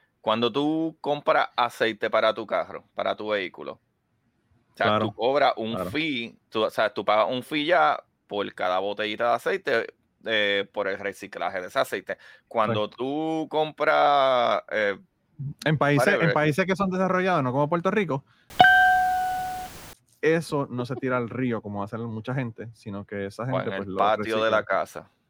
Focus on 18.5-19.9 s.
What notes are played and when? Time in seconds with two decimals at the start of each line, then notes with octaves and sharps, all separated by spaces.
18.60 F#5 G6